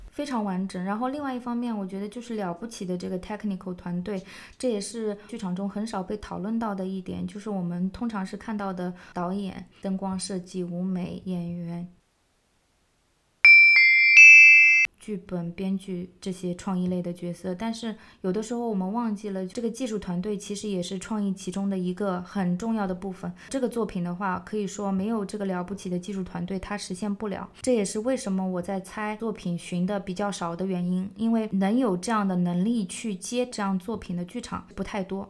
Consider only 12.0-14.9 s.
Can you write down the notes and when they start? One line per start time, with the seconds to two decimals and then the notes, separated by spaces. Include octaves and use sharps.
13.45 D7
13.76 C7
14.17 E7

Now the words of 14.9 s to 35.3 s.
剧本编剧这些创意类的角色，但是有的时候我们忘记了，这个技术团队其实也是创意其中的一个很重要的部分。这个作品的话，可以说没有这个了不起的技术团队，它实现不了。这也是为什么我在猜作品寻的比较少的原因，因为能有这样的能力去接这样作品的剧场不太多。